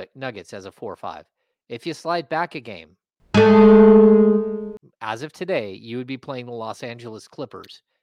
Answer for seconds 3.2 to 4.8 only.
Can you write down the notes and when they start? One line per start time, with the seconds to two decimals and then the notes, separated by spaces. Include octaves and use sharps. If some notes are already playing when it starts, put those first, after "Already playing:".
3.34 G#3 A3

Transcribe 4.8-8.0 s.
as of today, you would be playing the Los Angeles Clippers.